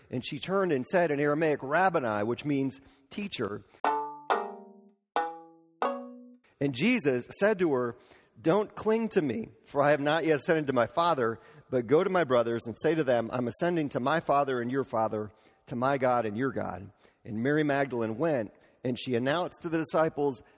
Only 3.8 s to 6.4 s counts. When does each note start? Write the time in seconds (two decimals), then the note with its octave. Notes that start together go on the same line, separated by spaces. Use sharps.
3.84 D3 A4
4.30 G3 G#3 A#3
5.16 E3
5.82 B3 C#5